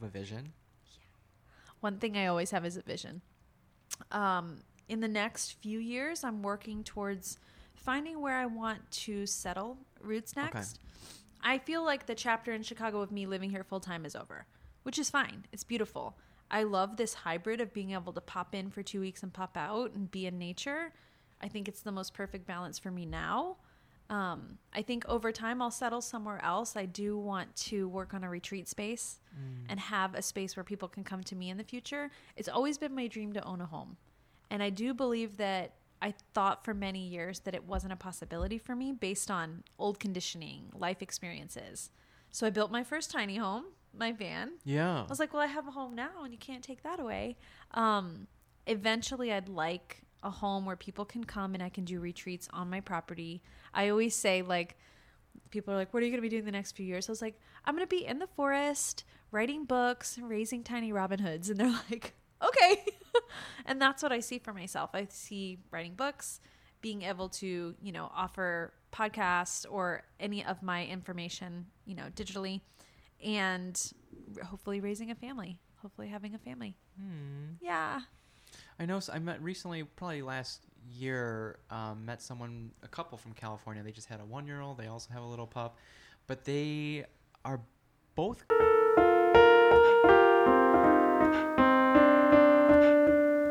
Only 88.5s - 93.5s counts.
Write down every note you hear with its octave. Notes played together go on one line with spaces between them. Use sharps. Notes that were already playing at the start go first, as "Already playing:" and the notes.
Already playing: A4 A#4
A4
F4
A#4
A#4
F4
G4
C4
F4
D#4
D#4
C4
D4
D4
D4
D4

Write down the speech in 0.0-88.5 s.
have a vision? One thing I always have is a vision. Um, in the next few years, I'm working towards finding where I want to settle roots Okay. next. I feel like the chapter in Chicago of me living here full time is over, which is fine. It's beautiful. I love this hybrid of being able to pop in for two weeks and pop out and be in nature. I think it's the most perfect balance for me now. Um, I think over time I'll settle somewhere else. I do want to work on a retreat space and have a space where people can come to me in the future. It's always been my dream to own a home. And I do believe that I thought for many years that it wasn't a possibility for me based on old conditioning, life experiences. So I built my first tiny home, my van. Yeah. I was like, well, I have a home now, and you can't take that away. Um, eventually, I'd like a home where people can come and I can do retreats on my property. I always say, like, people are like, what are you going to be doing the next few years? I was like, I'm going to be in the forest, writing books, raising tiny Robin Hoods. And they're like, okay. and that's what I see for myself. I see writing books, being able to, you know, offer podcasts or any of my information, you know, digitally, and hopefully raising a family, hopefully having a family. Hmm. Yeah. I know. I met recently, probably last year, um, met someone, a couple from California. They just had a one-year-old. They also have a little pup, but they are both